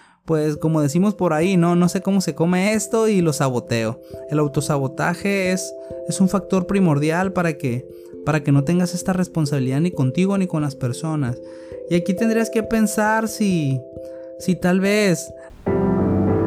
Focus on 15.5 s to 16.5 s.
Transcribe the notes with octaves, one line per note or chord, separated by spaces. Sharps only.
E2 C3 F3 G3
G1 G2 E3
A2 E3 G3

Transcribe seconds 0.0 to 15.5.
pues como decimos por ahí, no, no sé cómo se come esto y lo saboteo. El autosabotaje es, es un factor primordial para que, para que no tengas esta responsabilidad ni contigo ni con las personas. Y aquí tendrías que pensar si, si tal vez